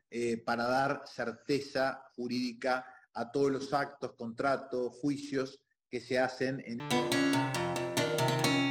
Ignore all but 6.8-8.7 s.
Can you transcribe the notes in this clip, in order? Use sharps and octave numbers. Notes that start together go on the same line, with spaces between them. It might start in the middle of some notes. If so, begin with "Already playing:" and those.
Already playing: D3
F2 B3
D3 C#4
C3
F2
F2
D#3 D4
C3
C4
F2
C#4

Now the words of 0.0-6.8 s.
eh, para dar certeza jurídica a todos los actos, contratos, juicios que se hacen en